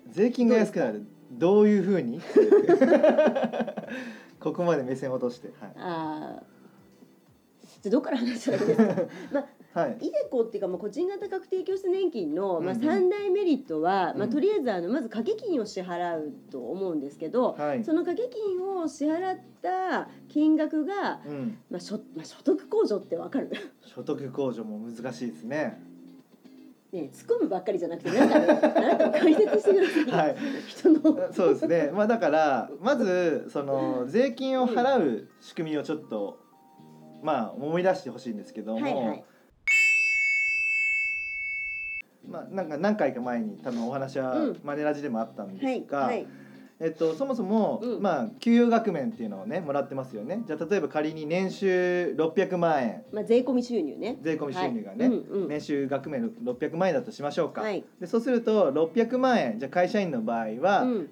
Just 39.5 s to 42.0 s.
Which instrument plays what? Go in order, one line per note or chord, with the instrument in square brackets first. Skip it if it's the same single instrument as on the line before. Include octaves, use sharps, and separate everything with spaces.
[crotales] C#7 E7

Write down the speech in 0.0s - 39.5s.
税金が安くなるどういうふうに？ここまで目線を落としてはい、ああ。じゃあどこから話したらいいですか？まあはい、イデコっていうか、まあ、個人型確定拠出年金の、まあ、うん。うん三大メリットは、まあ、うん。とりあえずあのまず掛け金を支払うと思うんですけど、はい。その掛け金を支払った金額が、うん、まあ、所まあ所得控除ってわかる？所得控除も難しいですね。ね突っ込むばっかりじゃなくてなんかねあな解説してください、 はい。人の。そうですね。まあだからまずその税金を払う仕組みをちょっとまあ思い出してほしいんですけども、はいはい